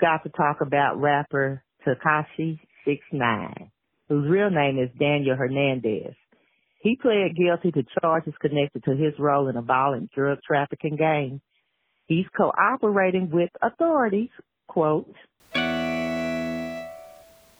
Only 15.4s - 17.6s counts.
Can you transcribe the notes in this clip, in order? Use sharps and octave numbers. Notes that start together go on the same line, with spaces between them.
E2 C#5 D5 E5 F#5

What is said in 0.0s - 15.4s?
got to talk about rapper Tekashi Six Nine, whose real name is Daniel Hernandez. He pled guilty to charges connected to his role in a violent drug trafficking gang. He's cooperating with authorities, quote,